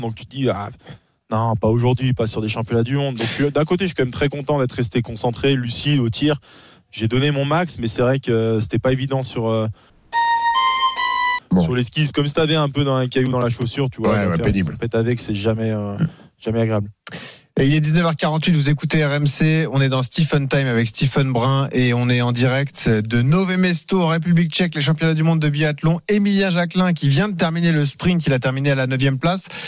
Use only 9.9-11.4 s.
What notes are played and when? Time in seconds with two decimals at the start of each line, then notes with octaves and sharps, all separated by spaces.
10.13 A#5
10.55 C6
10.97 B5